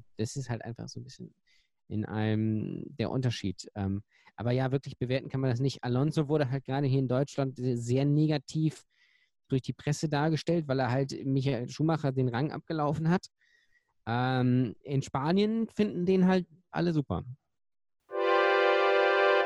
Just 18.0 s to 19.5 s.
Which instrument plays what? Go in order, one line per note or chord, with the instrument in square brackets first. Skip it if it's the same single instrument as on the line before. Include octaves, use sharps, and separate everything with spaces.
[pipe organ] F4 G4 B4 C5 D5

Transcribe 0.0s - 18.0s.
Das ist halt einfach so ein bisschen in einem der Unterschied. Ähm, aber ja, wirklich bewerten kann man das nicht. Alonso wurde halt gerade hier in Deutschland sehr negativ durch die Presse dargestellt, weil er halt Michael Schumacher den Rang abgelaufen hat. Ähm, in Spanien finden den halt alle super.